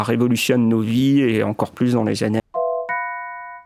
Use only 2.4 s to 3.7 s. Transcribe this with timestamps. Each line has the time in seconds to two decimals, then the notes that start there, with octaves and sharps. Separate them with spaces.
2.54 B4 E5 F5 C6
2.89 F5 B5 F#6 A#6 C#7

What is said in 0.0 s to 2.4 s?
révolutionne nos vies et encore plus dans les années